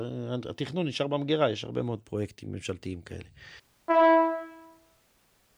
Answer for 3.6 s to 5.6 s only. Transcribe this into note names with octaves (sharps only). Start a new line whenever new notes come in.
E4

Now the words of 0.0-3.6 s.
התכנון נשאר במגירה, יש הרבה מאוד פרויקטים ממשלתיים כאלה.